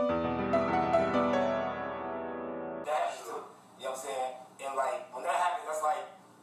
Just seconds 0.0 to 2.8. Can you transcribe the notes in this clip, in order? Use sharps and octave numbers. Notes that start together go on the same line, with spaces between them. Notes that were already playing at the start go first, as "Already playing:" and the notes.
Already playing: B3 D5
E2
B2
G3
B3 E5
E2
F#5
B2
E5
G3
B3 D5
C#5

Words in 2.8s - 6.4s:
that happens sure. too. You know what I'm saying? And like when that happens, that's like